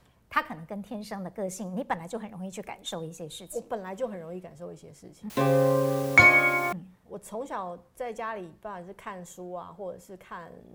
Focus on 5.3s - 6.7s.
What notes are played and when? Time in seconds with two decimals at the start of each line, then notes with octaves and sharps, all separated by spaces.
5.37 C#3 G4 C5
6.18 D4 F4 D#5 G#5 C#6 C#7